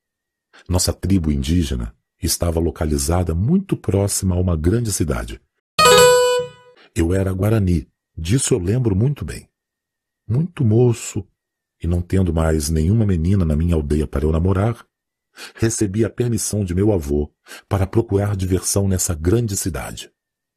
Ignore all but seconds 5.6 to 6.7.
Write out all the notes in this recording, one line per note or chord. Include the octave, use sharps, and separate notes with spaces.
D#5
B4
G#4
B4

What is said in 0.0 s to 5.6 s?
Nossa tribo indígena estava localizada muito próxima a uma grande cidade.